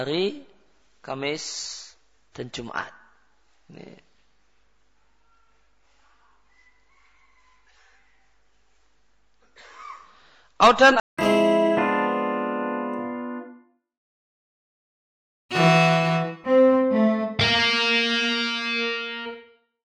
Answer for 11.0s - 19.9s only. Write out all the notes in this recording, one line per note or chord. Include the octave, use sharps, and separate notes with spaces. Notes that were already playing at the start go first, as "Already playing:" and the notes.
F3 G#3 C4 E4
B3 D4 F4
E3 F#4
C4
A3
A#4 F5